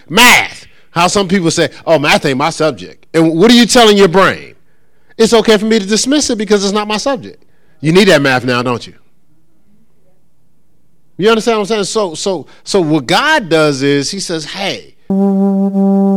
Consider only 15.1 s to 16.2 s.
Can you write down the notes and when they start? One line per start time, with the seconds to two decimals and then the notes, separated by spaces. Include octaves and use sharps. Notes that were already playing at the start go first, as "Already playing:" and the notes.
Already playing: G3
15.72 G3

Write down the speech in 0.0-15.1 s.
Math. How some people say, oh, math ain't my subject. And what are you telling your brain? It's okay for me to dismiss it because it's not my subject. You need that math now, don't you? You understand what I'm saying? So, so, so what God does is He says, "Hey,